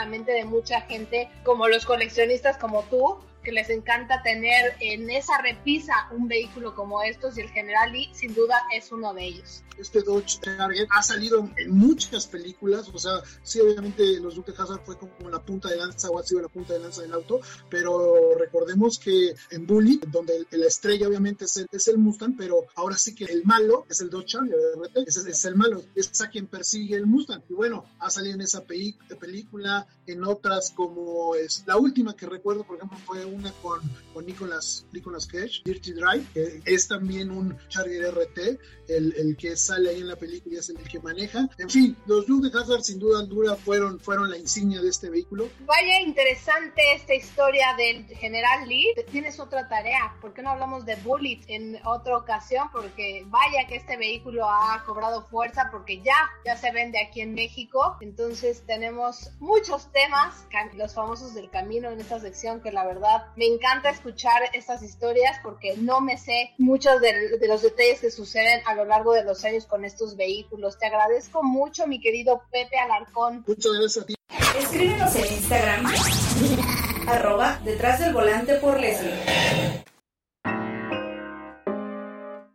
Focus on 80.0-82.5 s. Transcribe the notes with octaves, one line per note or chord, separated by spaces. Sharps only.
B1 A2 A#6 E7
C#2 D#4 C5 D#7 F7
G#3 C4 D5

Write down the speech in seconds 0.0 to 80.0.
la mente de mucha gente como los coleccionistas como tú que les encanta tener en esa repisa un vehículo como estos y el General Lee sin duda es uno de ellos. Este Dodge Target ha salido en muchas películas, o sea, sí, obviamente los Duke Hazard fue como la punta de lanza o ha sido la punta de lanza del auto, pero recordemos que en Bully, donde la estrella obviamente es el, es el Mustang, pero ahora sí que el malo es el Dodge Charger, es, es el malo, es a quien persigue el Mustang. Y bueno, ha salido en esa película, en otras como es la última que recuerdo, por ejemplo, fue un una con, con Nicolas, Nicolas Cage, Dirty Drive, que es también un Charger RT, el, el, que sale ahí en la película y es el que maneja. En fin, los Duke de Hazard sin duda dura fueron, fueron la insignia de este vehículo. Vaya interesante esta historia del General Lee. Tienes otra tarea, ¿por qué no hablamos de Bullet en otra ocasión? Porque vaya que este vehículo ha cobrado fuerza porque ya, ya se vende aquí en México. Entonces tenemos muchos temas, los famosos del camino en esta sección que la verdad me encanta escuchar estas historias porque no me sé muchos de, los detalles que suceden a lo largo de los años con estos vehículos. Te agradezco mucho, mi querido Pepe Alarcón. Muchas gracias a ti. Escríbenos en Instagram, arroba detrás del volante por Leslie.